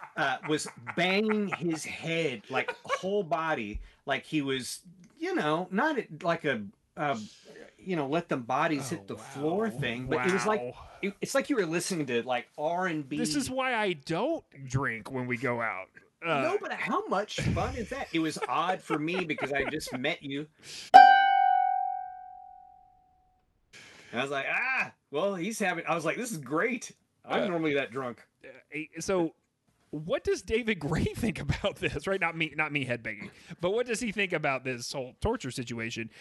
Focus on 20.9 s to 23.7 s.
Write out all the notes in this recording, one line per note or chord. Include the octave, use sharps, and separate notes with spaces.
F#5 G5